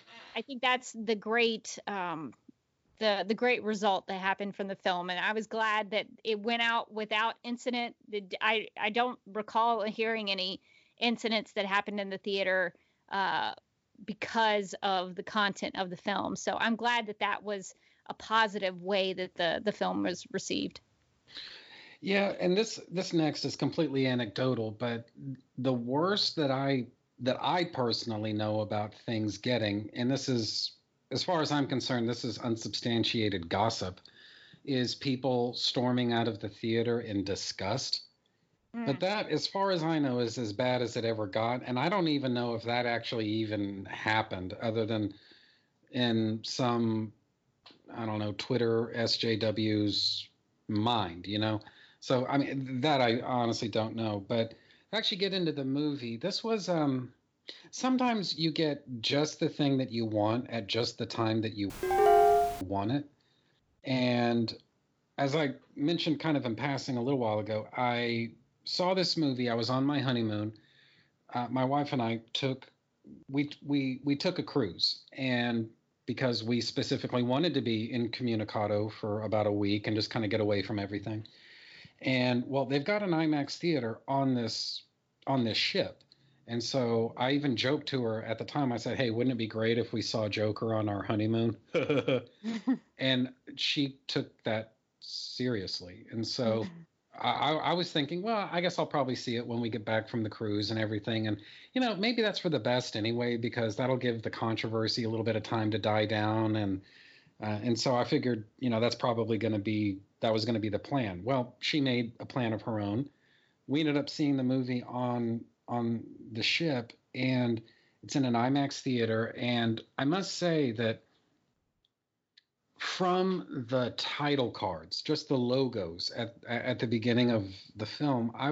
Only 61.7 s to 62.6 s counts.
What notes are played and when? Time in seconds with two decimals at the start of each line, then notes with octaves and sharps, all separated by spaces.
61.83 F#4
61.91 G5
61.98 G#4
62.06 F5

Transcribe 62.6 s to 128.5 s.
want it. And as I mentioned kind of in passing a little while ago, I saw this movie. I was on my honeymoon. Uh, my wife and I took we we we took a cruise and because we specifically wanted to be incommunicado for about a week and just kind of get away from everything. And well, they've got an IMAX theater on this on this ship. And so I even joked to her at the time. I said, "Hey, wouldn't it be great if we saw Joker on our honeymoon?" and she took that seriously. And so I, I, was thinking, well, I guess I'll probably see it when we get back from the cruise and everything. And, you know, maybe that's for the best anyway, because that'll give the controversy a little bit of time to die down. And, uh, and so I figured, you know, that's probably going to be, that was going to be the plan. Well, she made a plan of her own. We ended up seeing the movie on, on the ship and it's in an IMAX theater. And I must say that from the title cards, just the logos at at the beginning of the film, I